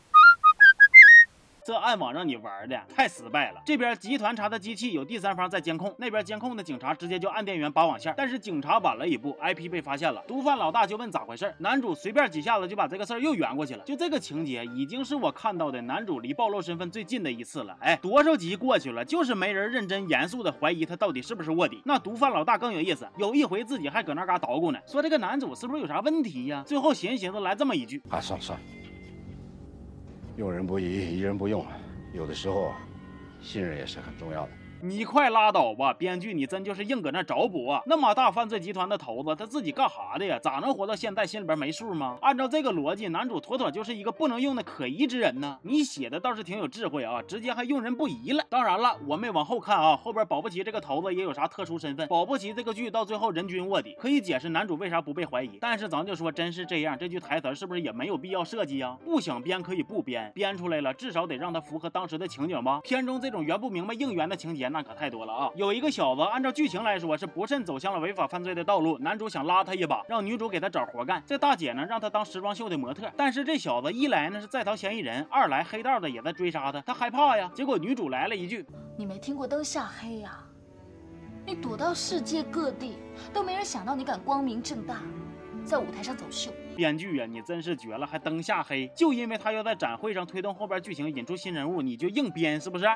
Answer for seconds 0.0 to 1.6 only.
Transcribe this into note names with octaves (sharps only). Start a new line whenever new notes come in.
D#6
F6
D#6
G#6
G6
G#6
C7
G#6
A#6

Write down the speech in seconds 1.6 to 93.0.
这暗网让你玩的太失败了。这边集团查的机器有第三方在监控，那边监控的警察直接就按电源。拔网线，但是警察晚了一步，IP 被发现了。毒贩老大就问咋回事，男主随便几下子就把这个事儿又圆过去了。就这个情节，已经是我看到的男主离暴露身份最近的一次了。哎，多少集过去了，就是没人认真严肃的怀疑他到底是不是卧底。那毒贩老大更有意思，有一回自己还搁那嘎捣鼓呢，说这个男主是不是有啥问题呀？最后寻思寻思来这么一句，啊，算了算了，用人不疑，疑人不用，有的时候信任也是很重要的。你快拉倒吧，编剧，你真就是硬搁那找补啊！那么大犯罪集团的头子，他自己干啥的呀？咋能活到现在，心里边没数吗？按照这个逻辑，男主妥妥就是一个不能用的可疑之人呢。你写的倒是挺有智慧啊，直接还用人不疑了。当然了，我没往后看啊，后边保不齐这个头子也有啥特殊身份，保不齐这个剧到最后人均卧底，可以解释男主为啥不被怀疑。但是咱就说，真是这样，这句台词是不是也没有必要设计呀？不想编可以不编，编出来了，至少得让他符合当时的情景吧。片中这种圆不明白应圆的情节，那可太多了啊。有一个小子，按照剧情来说是不慎走向了违法犯罪的道路，男主想拉他一把，让女主给他找活干。这大姐呢，让他当时装秀的模特。但是这小子一来呢是在逃嫌疑人，二来黑道的也在追杀他，他害怕呀。结果女主来了一句：“你没听过灯下黑呀？你躲到世界各地，都没人想到你敢光明正大在舞台上走秀。”编剧啊，你真是绝了，还灯下黑，就因为他要在展会上推动后边剧情，引出新人物，你就硬编是不是？